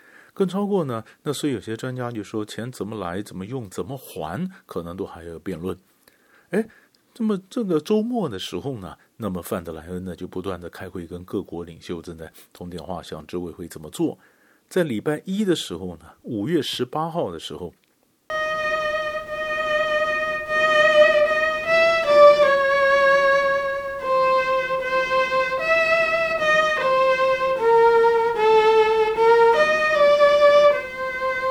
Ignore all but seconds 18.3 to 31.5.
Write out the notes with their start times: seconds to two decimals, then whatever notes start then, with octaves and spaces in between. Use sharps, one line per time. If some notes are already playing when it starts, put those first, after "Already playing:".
Already playing: D#5
19.30 D#5
20.48 D#5
21.27 D#5
21.66 E5
22.06 D5
22.45 C#5
24.02 C5
24.81 C5
25.60 E5
26.40 D#5
26.79 C5
27.59 A#4
28.37 A4
29.17 A#4
29.56 D#5
29.95 D5
30.75 C5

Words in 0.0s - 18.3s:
更超过呢？那所以有些专家就说，钱怎么来、怎么用、怎么还，可能都还要辩论。哎。那么这个周末的时候呢，那么范德莱恩呢就不断的开会，跟各国领袖正在通电话，想执委会怎么做。在礼拜一的时候呢，五月十八号的时候，